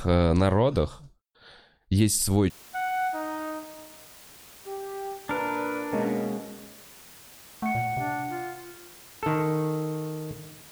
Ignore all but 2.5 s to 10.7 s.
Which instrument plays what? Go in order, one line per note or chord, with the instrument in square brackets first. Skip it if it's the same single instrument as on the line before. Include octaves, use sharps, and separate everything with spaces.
[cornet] F#5
D#4
[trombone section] G4
[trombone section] A#2 B4 [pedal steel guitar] D4 A#4
[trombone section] B2 [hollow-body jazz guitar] G#3 A#3 C#4
[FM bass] A3 [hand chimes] F#5 C#7
[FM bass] A#2
[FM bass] C3 [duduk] D4
[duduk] F4
[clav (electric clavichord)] D#3 A4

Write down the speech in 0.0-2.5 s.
э, народах есть свой